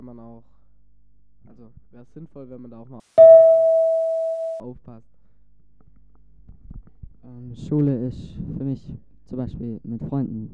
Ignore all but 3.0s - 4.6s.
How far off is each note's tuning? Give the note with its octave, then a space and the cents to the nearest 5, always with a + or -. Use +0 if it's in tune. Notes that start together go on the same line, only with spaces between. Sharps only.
E5 -20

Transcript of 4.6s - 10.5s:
aufpasst. Ähm, Schule ist für mich zum Beispiel mit Freunden